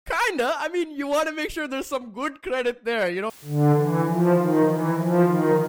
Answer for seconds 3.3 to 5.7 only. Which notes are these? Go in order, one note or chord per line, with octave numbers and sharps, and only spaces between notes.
D3
E3
F3
D#3
E3
F3
D#3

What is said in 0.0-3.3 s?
kinda, I mean, you want to make sure there's some good credit there, you know